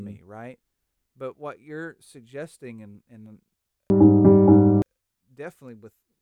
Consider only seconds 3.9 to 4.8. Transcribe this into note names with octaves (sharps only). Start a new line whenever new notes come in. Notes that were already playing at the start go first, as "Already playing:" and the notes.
Already playing: G#2 G3
G#2
G3
G#2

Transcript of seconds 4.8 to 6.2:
definitely with